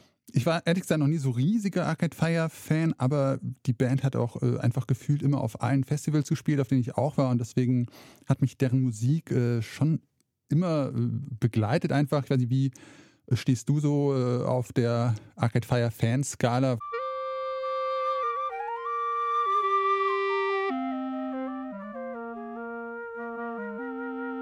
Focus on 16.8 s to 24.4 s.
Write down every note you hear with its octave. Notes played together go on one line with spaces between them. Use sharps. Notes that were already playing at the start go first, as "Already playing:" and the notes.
Already playing: D6
A#4
C5
D6
A#4
C5
A#4 G5
G#5
A#5
C6
D6
G4
G#4
G4
C6
A#5
G5
C4 F5
D#5
D#5
C5
D5
D#5
G3
D5
G#3
A#3 C5
A#4
G#4
A#4
A#3
A#3
G#3
C4